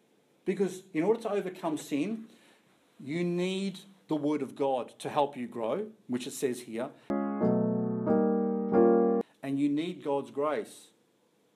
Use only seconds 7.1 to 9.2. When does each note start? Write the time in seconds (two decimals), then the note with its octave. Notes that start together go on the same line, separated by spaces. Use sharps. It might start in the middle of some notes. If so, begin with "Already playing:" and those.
Already playing: G#3 C#4 F4 G#4
7.41 B2 F#3 A3
8.06 G3 A#3 D#4
8.72 G3 A#3 C#4 F4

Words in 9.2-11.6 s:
and you need God's grace.